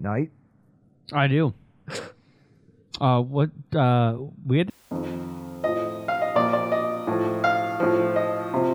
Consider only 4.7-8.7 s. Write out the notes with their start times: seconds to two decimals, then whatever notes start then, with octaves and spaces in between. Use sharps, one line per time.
4.91 F2 D#3
5.63 A2 F3 D#5
6.08 F5
6.22 D#5
6.35 A#2 F3 D5
6.53 D5
6.72 D#5
7.07 A2 F3
7.44 F5
7.80 A2 F3
8.16 D#5
8.54 C3 F3